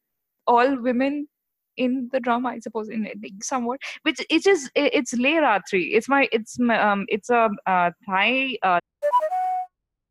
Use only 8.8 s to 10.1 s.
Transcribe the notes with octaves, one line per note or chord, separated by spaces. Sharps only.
D5
B5
D#5
F#5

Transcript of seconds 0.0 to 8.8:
all women in the drama i suppose in somewhat which it is it's Layratri it's my it's um it's a uh, thai uh,